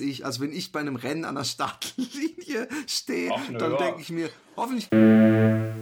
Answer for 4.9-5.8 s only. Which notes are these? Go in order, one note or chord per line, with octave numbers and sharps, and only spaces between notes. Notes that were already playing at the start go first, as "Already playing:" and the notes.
A2